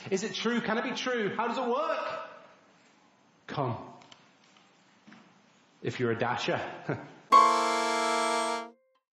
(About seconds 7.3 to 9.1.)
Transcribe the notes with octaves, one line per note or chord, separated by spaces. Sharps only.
A#3 E4 A4 C5 C#6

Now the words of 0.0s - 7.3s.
Is it true? Can it be true? How does it work? Come. If you're a dasher,